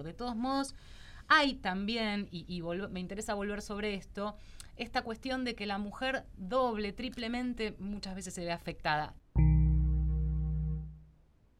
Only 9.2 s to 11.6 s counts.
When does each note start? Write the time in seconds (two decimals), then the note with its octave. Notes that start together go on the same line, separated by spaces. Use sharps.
9.36 B1 D#3